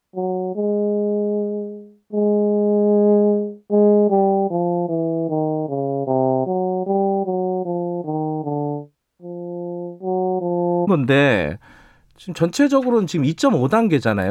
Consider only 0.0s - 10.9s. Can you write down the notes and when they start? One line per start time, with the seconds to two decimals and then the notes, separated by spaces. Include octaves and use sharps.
0.16 F#3
0.56 G#3
2.13 G#3
3.71 G#3
4.10 G3
4.50 F3
4.89 E3
5.29 D#3
5.69 C#3
6.07 C3
6.46 F#3
6.86 G3
7.25 F#3
7.65 F3
8.04 D#3
8.44 D3
9.22 F3
10.02 F#3
10.41 F3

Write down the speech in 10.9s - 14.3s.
건데 지금 전체적으로는 지금 2.5단계잖아요.